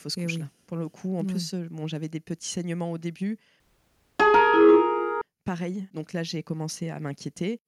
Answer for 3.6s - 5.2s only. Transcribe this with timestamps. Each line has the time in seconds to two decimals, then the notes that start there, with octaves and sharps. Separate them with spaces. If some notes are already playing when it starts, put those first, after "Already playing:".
4.19 G#4 A5
4.34 A#4
4.54 E4 G#4
4.69 F4